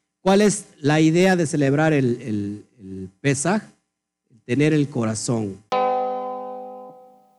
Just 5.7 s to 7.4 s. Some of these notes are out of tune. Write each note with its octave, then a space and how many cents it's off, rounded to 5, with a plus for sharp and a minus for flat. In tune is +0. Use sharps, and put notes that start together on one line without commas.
G#3 -40 B3 +45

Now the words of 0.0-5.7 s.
¿Cuál es la idea de celebrar el, el, Pesaj? Tener el corazón.